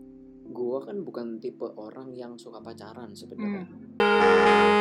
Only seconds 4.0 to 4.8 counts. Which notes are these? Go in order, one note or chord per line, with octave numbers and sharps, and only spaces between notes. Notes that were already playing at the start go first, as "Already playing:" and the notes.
Already playing: G#3 A#4
F#2
G#3